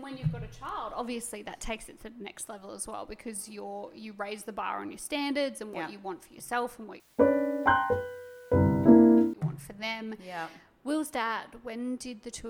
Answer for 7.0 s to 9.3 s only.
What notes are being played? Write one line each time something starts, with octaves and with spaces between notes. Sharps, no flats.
C#4 D4 B4 C#5 D5
G5 A5 A#5 C6 F#6 G6
B4
G1 C2 B4
A#3 C4 D4 E4